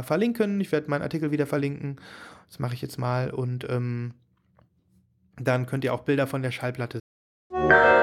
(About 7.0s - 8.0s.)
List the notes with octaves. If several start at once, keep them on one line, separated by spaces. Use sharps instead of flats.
D#2 F#4
A#4 D5 E5 G6
C5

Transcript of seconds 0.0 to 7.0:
verlinken. Ich werde meinen Artikel wieder verlinken. Das mache ich jetzt mal. Und ähm, dann könnt ihr auch Bilder von der Schallplatte